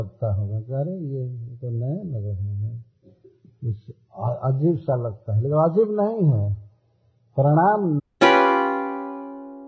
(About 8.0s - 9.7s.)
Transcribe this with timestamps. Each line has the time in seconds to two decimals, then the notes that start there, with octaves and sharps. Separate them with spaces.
8.21 C#4 F4 G4 B4